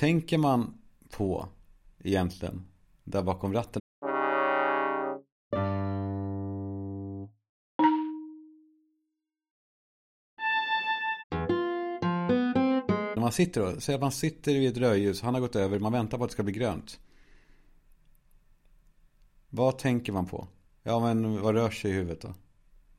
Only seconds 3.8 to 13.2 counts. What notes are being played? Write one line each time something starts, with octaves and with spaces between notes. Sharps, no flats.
C#3 G3 C#4 D#4 G4
G2 D5
D#4 A#5
A5
E2
F4
F3
B3
C4
G#3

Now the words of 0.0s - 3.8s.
tänker man på egentligen? Där bakom ratten.